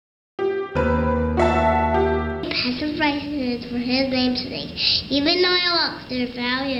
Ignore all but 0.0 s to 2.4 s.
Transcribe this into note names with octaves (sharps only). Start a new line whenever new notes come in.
G4
D#2 C4 B4
F#4 E5 A5
G4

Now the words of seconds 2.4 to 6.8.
in paths of righteousness for His name's sake. Even though I walk through the valley